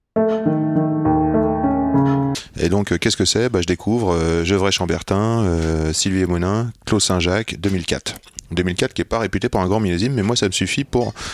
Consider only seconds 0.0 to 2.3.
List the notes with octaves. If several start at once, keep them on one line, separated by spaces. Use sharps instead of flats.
A3
D#3
D#3
D#2
A3
C#4
C#3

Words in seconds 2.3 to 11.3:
Et donc, qu'est-ce que c'est? Bah, Je découvre Gevrey Chambertin, Sylvie Monin, Claude Saint-Jacques, 2004. 2004 qui est pas réputé pour un grand millésime, mais moi ça me suffit pour